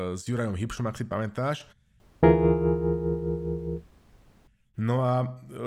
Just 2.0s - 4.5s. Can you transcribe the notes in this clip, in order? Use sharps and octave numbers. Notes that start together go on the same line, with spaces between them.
D2 E3 F4 G#4 A#4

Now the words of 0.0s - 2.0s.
s Jurajom Hipšom, ak si pamätáš,